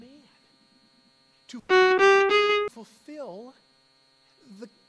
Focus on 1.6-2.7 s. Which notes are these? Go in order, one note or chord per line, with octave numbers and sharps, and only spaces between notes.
F#4
G4
G#4